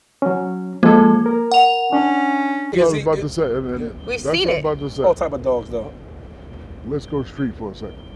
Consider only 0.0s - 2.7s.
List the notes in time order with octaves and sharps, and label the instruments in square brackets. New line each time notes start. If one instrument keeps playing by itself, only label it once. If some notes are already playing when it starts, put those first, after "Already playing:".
[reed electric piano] F#3 C#4
[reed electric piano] F3 G#3 A4 [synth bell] A#3
[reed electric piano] A#4
[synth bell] F#5 F7
[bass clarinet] C#4 [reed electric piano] D4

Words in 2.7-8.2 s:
adversity. That's Is what I he- was about to say. And, and We've that's seen what it. I'm about to say. All type of dogs, though. Let's go street for a second.